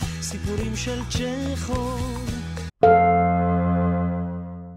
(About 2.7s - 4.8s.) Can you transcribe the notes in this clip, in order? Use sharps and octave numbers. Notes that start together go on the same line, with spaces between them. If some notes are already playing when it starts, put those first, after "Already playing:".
F2 A4 F5